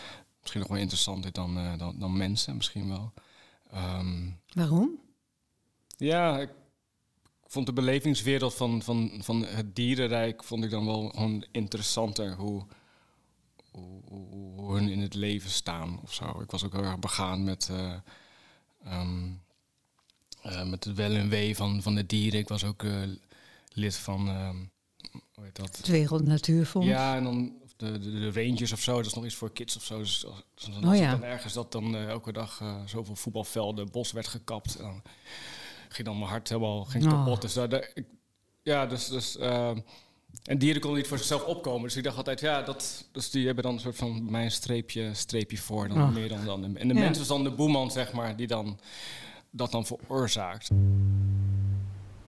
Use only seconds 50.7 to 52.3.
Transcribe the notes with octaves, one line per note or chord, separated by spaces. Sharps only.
G2